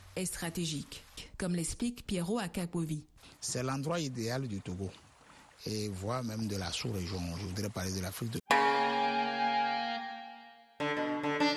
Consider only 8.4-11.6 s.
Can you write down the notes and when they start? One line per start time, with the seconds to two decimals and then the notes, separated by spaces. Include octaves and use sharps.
8.51 C#3 A#3 G5 G#5
10.80 D3
10.97 B2
11.23 D3
11.40 D4